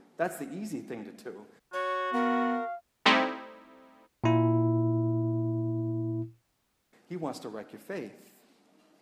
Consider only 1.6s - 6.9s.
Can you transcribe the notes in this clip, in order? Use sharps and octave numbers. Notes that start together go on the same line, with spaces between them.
F#4 C#5
B3 A#4 F5
G3 A3 C4 D#4 E4
A#2 E4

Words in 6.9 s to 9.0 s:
He wants to wreck your faith.